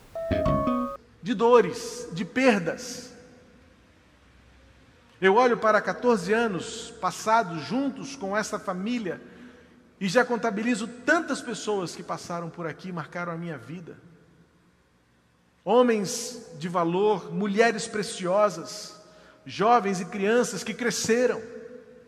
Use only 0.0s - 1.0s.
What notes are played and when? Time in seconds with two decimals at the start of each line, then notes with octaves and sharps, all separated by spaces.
0.15 E5
0.31 E2 G2 C#4 D#5
0.46 G1 C#2 C#5 C#6
0.67 B3 C#5 D#6